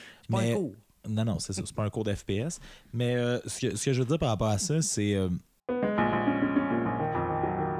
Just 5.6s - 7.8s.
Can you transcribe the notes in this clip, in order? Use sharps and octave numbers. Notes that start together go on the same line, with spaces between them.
B3
G#3
A#1
A#1
C#4
C#4
C#4
A#2
A#1
D#3
F2
D#3
F#3
D#3